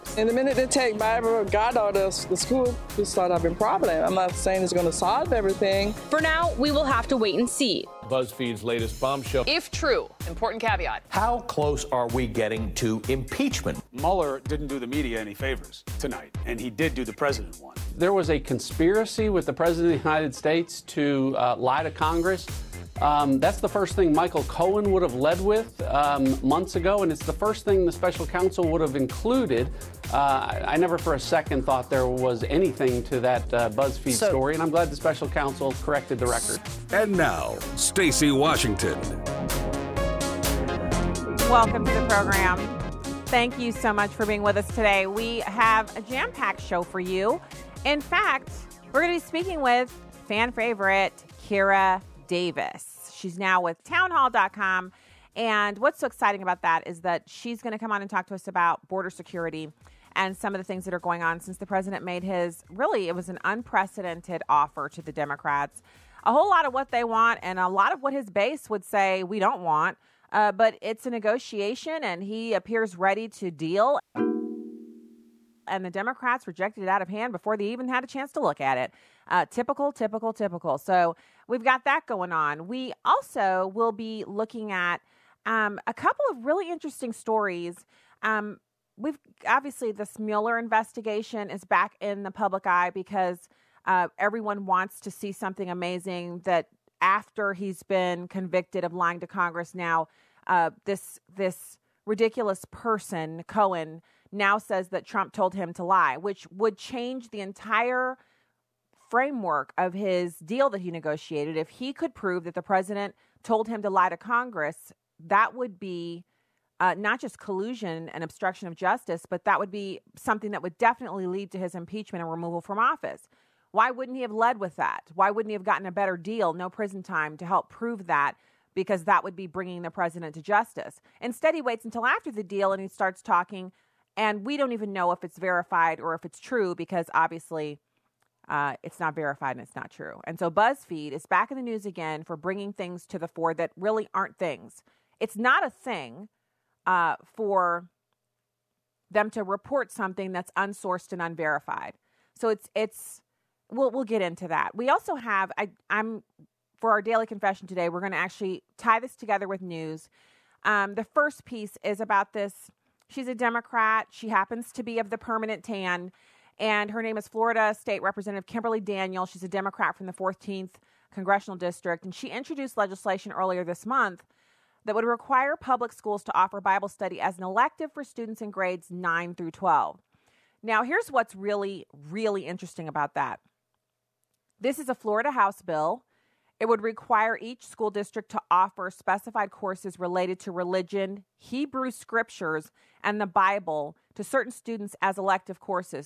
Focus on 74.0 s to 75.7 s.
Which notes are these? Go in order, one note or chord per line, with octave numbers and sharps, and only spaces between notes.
A3 A#3 D#4 F4 G4 A#4